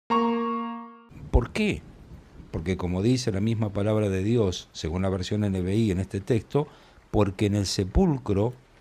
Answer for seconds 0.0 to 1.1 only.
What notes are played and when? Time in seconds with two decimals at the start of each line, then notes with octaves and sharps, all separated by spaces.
0.10 A#3 A#5 C#6